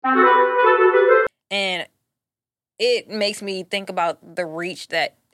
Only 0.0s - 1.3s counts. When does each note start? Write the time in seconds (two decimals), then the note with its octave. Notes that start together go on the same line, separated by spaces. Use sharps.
0.04 C4
0.14 F#4 A4
0.23 G4 B4
0.56 B4
0.64 F#4 A4
0.78 F#4 A4
0.93 G4 B4
1.08 A4 C5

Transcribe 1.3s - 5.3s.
and it makes me think about the reach that